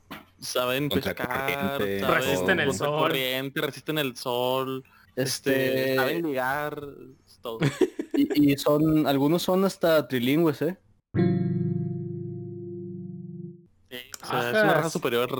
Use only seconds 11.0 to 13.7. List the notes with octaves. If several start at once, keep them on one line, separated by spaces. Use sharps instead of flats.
A2 C#3 E3 F#3 F4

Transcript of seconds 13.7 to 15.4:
Sí, o sea, es una raza superior.